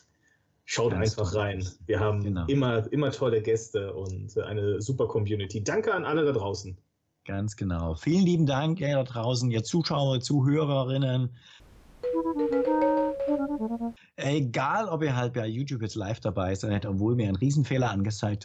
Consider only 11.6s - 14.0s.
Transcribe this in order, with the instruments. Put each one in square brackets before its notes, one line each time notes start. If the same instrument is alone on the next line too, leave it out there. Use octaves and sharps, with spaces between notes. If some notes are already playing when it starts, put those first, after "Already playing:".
[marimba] B4
[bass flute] E4
E4
[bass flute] D4 [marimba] A#4
[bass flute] C#4 [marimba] B4
[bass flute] D#4 [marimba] C5
[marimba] C#5
C#5
C#5
[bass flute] D4 [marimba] D5
[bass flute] C#4
D4
A3
A#3
A#3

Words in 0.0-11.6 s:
schaut Ganz einfach toll. rein. Wir haben Genau. immer, immer tolle Gäste und eine super Community. Danke an alle da draußen. Ganz genau. Vielen lieben Dank, ihr da draußen, ihr Zuschauer, Zuhörerinnen.